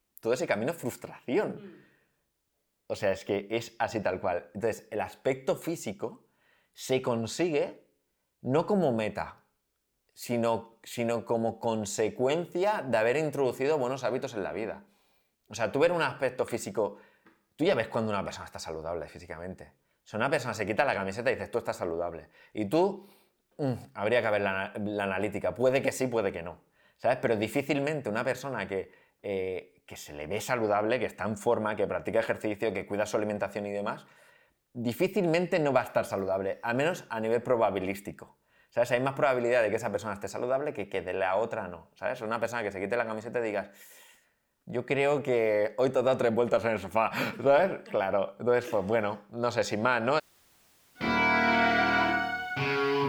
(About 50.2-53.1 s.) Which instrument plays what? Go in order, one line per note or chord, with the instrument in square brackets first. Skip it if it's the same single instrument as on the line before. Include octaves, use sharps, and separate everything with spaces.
[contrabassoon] D#1 [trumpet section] A#3 [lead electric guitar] E4 [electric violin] F#5
[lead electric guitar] C#3